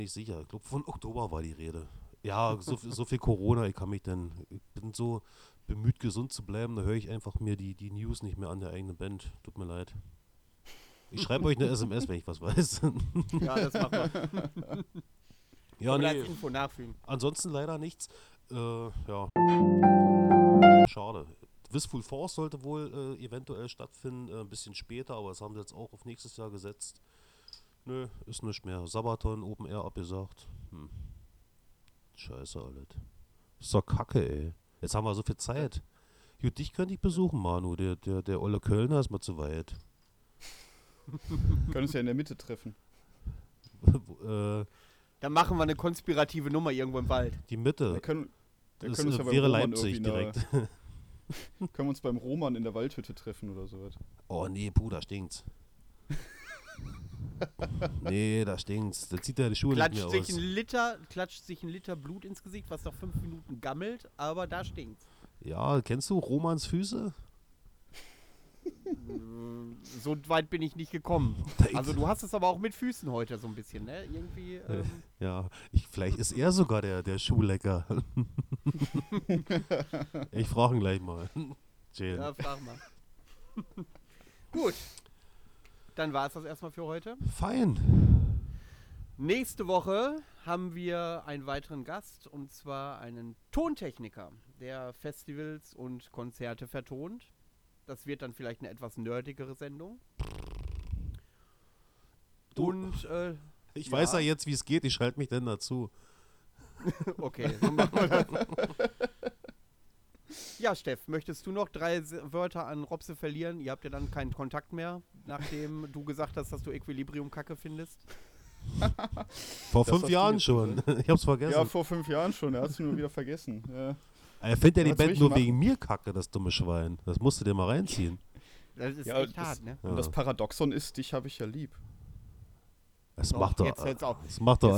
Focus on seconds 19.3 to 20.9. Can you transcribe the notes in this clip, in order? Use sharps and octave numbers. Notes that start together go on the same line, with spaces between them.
F3 A5
G2
G2 G5
F3
F3 G5
G2
F5